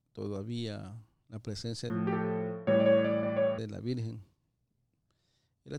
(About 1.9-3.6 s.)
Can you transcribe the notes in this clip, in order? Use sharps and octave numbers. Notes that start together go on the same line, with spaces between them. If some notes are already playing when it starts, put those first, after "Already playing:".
Already playing: A2 F3
G4
A4
A2 E3 G3 C#5
D5
C#5
D5
D5
C#5